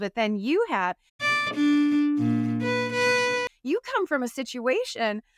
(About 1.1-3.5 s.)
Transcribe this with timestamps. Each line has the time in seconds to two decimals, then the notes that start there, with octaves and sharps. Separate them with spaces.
1.22 D5
1.55 D4
2.18 A#2
2.62 B4
2.93 B4